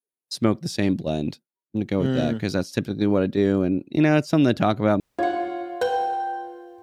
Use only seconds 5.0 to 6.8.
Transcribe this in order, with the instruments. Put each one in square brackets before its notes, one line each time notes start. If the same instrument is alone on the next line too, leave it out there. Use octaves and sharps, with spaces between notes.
[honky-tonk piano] F4 [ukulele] C#5 F#5
[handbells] B4 [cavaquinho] G5